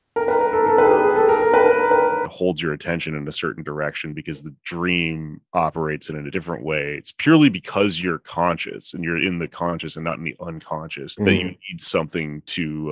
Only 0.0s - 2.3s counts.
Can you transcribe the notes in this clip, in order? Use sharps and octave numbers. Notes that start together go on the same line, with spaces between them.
A#4
B4
A#4
A4
A4
B4
G#4
G4
G#4
A4
A#4
A#4
B4
A#4
B4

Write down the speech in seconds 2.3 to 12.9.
holds your attention in a certain direction because the dream operates in a different way. It's purely because you're conscious and you're in the conscious and not in the unconscious that you need something to